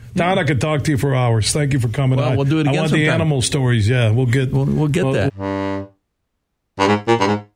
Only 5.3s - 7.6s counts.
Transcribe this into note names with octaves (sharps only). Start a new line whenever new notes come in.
G2
G2
G#2
A#2
G2
G#2